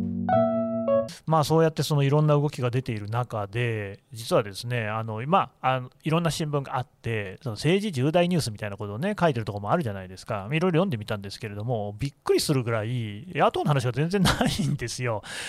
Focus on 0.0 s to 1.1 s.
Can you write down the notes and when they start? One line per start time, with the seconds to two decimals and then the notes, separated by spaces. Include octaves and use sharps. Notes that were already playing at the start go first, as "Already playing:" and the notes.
Already playing: G2 F#3 A#3
0.29 F#5
0.33 A#2 A#3 E5
0.88 C#5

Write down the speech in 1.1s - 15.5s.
まあ、そうやってそのいろんな動きが出ている中で、実はですねあの、まあ、あのいろんな新聞があって、その政治重大ニュースみたいなことを、ね、書いてるところもあるじゃないですか、いろいろ読んでみたんですけれども、びっくりするぐらい、野党の話が全然ないんですよ。